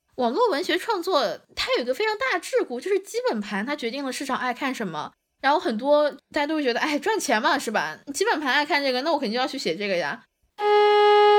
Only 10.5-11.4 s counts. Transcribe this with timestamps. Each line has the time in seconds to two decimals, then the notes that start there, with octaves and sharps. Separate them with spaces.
10.62 G#4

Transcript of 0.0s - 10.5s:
网络文学创作它有一个非常大的桎梏，就是基本盘它决定了市场爱看什么。然后很多大家都会觉得，哎，赚钱嘛，是吧？基本盘爱看这个，那我肯定要去写这个呀。